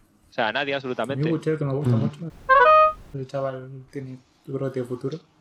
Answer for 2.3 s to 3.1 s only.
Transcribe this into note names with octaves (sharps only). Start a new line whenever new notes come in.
C5
C#5
B4
D#5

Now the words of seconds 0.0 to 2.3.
O sea, nadie absolutamente. Ni Butcher, que me gusta mm. mucho.